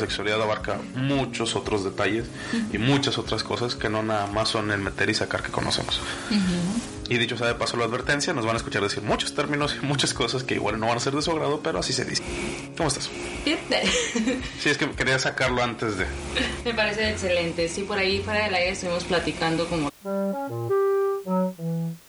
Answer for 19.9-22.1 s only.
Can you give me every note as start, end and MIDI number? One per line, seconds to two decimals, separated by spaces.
20.04 20.32 55
20.33 20.47 61
20.49 20.66 46
20.69 21.17 67
21.25 21.46 54
21.58 21.89 52